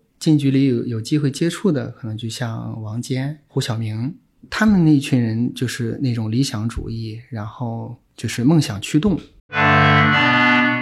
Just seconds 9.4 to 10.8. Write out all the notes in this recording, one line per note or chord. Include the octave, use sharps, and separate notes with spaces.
G2 D3 A3 D4 B4
E5
B2 B3 D4 D5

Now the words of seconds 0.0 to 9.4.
近距离有有机会接触的，可能就像王坚、胡晓明，他们那一群人就是那种理想主义，然后就是梦想驱动。